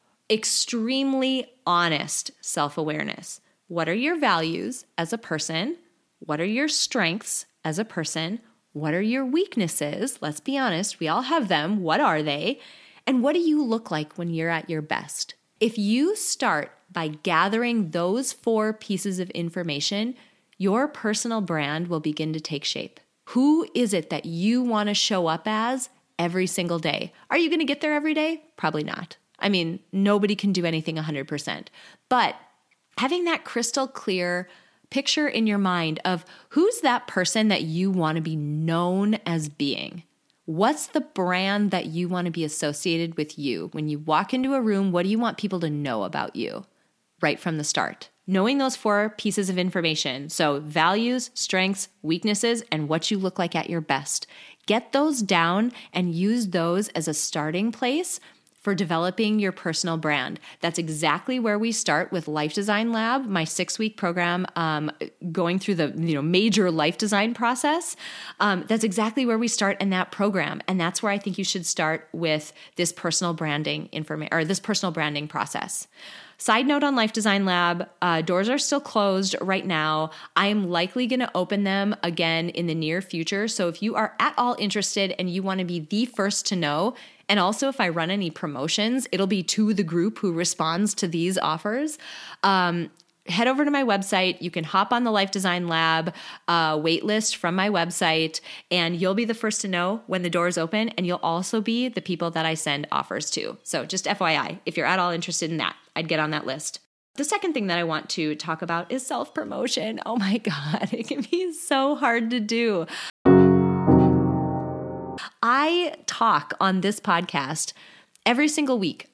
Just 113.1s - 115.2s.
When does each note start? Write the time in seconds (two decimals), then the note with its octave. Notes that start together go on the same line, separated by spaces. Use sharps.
113.25 F#2 C#3 F#3 F#4
113.87 F2 C3 D#3 F#3